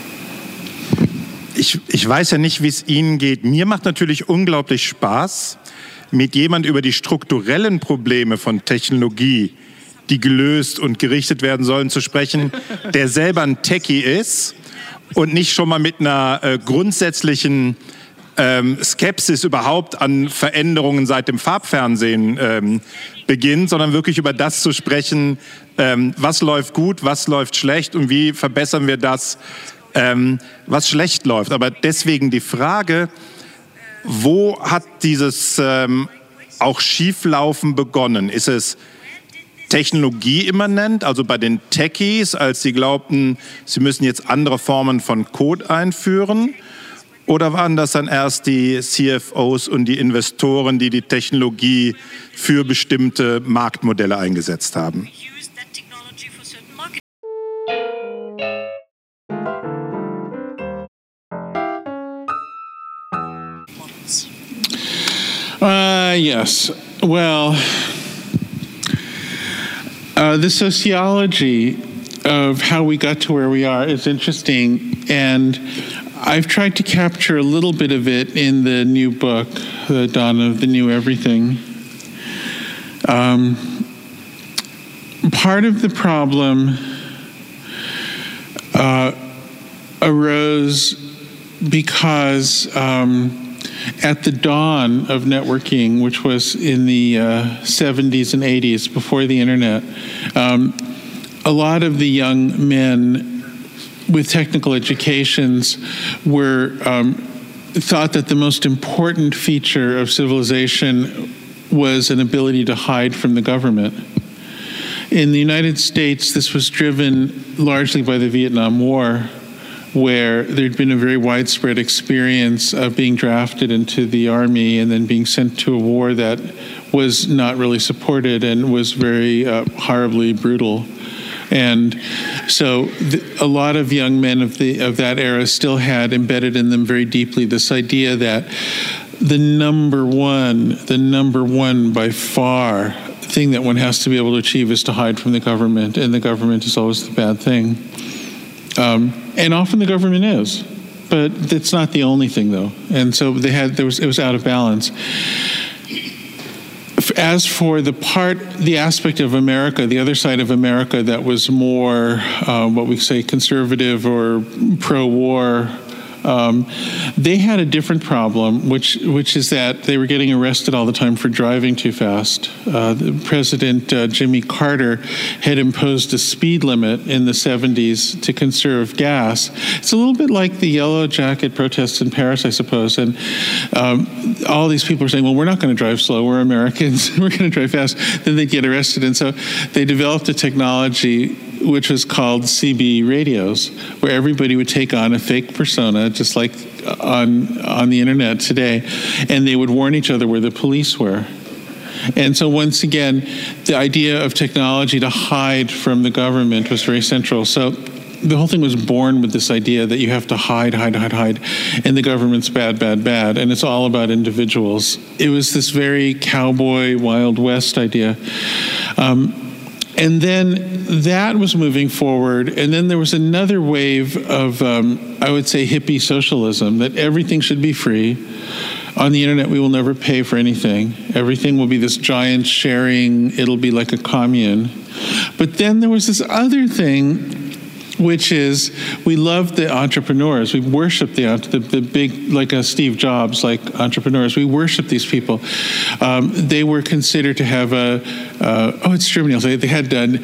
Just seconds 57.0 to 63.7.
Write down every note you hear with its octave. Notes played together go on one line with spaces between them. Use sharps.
A4
A#4 B4 F5
G#3
C#5 E5
D#3 G#3 A3 F4
G4 B4 E5 F5 C6 F6
D3 E3 A#3 A4
D3 F3 G3 A3 D#4 A4
C4 D4 B4
D#2 G3 C5 E7
F1
E4 G4 F5
C#4
D#6 E6
E2 D#6 E6